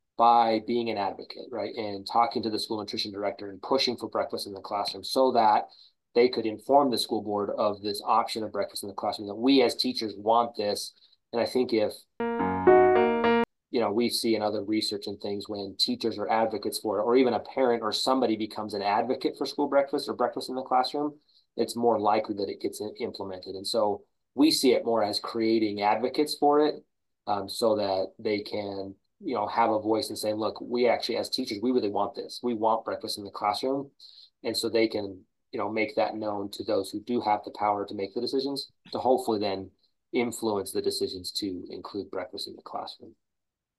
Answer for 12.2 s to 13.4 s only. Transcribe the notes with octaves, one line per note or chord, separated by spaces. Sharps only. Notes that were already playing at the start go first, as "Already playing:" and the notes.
Already playing: A#3
F#2
D#4 F#4
A#3
A#3